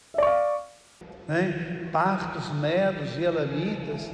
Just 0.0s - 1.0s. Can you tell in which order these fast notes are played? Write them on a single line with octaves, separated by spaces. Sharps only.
E5 D5 C#6 F5